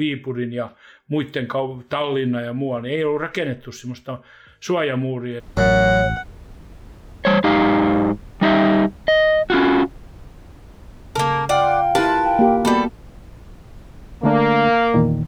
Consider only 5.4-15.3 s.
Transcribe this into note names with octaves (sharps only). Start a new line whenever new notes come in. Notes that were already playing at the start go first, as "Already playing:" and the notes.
A1 F#2 C#5 F#5
G3 C5 C#5
G#2 D#4 G4 F5
G3 D#4 G4 E5
D#5
C#4 F4 F#4
C#3 A#3 A4 A#4 A5
F4 D5 F#5 G5
E4 F4 G4 A#4 B4 A5
G5
A#3 G4
G3 A#3 B3 F#4 A4 B5
D3 A3 A#3 D4
E2 A#2 D#3